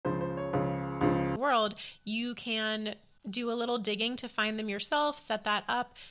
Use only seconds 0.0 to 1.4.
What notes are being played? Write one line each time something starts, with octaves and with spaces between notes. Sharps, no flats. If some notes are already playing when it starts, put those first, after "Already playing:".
C#2 C#3 F3 C5
C5
C#5
C#2 C#3 F3
C#2 C#3 F3